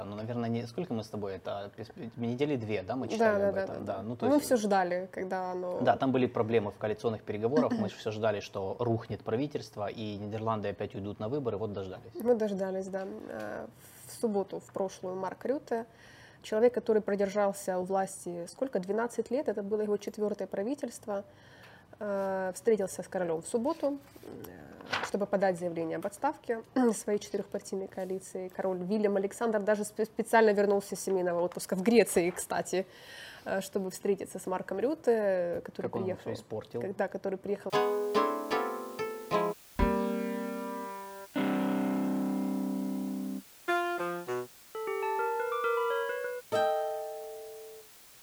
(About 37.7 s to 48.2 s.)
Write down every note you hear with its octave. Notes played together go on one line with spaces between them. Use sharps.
G#3 B3 G#4 C#5 F#5
A3 C4 D4 E4 C5 C#5
B3 C4 F4 G4 A4 C#5
A4
F3 G#3 E4
G3 A#3 C4 A#4 D5
G3 C4 D4
F4
F3
B2
A4
G4
A5
A#4
B4
D6
A#4
B5
C#5
B4
B4
A4 D#5 E5 F#5 G5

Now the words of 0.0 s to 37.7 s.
ну, наверное, не, сколько мы с тобой, это недели две, да, мы читали да, об да, этом? Да, да. Ну, то мы все ждали, когда оно... Да, там были проблемы в коалиционных переговорах, мы все ждали, что рухнет правительство, и Нидерланды опять уйдут на выборы, вот дождались. Мы дождались, да. Э, в субботу, в прошлую, Марк Рюте, человек, который продержался у власти сколько, 12 лет, это было его четвертое правительство, Э, встретился с королем в субботу, э, чтобы подать заявление об отставке своей четырехпартийной коалиции. Король Вильям Александр даже специально вернулся с семейного отпуска в Греции, кстати, э, чтобы встретиться с Марком Рюте, который как приехал, испортил. Когда, который приехал